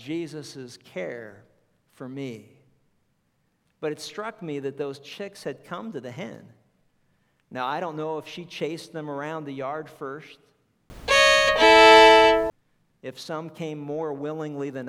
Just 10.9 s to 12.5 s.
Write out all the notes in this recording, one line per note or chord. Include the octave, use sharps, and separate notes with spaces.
C#5 D#5
E4 A4